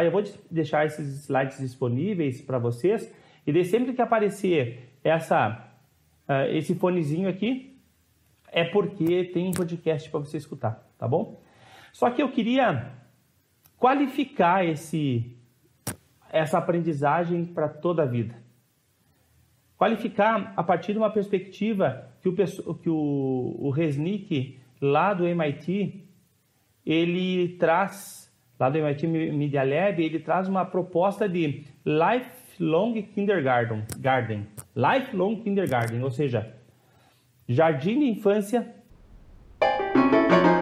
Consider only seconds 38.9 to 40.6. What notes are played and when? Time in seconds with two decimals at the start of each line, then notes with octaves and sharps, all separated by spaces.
39.62 C5 D5 G5 G#5
39.79 G4
39.95 C3 C#4
40.12 C#4 E4 A4
40.30 F3 F#3 F4 C#5 D5
40.44 F3 D#4 C5 G#5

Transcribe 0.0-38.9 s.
Eu vou deixar esses slides disponíveis para vocês e de sempre que aparecer essa, esse fonezinho aqui, é porque tem um podcast para você escutar, tá bom? Só que eu queria qualificar esse, essa aprendizagem para toda a vida. Qualificar a partir de uma perspectiva que o, que o, o Resnick, lá do MIT, ele traz, lá do MIT Media Lab, ele traz uma proposta de lifelong kindergarten, garden, lifelong kindergarten, ou seja, jardim de infância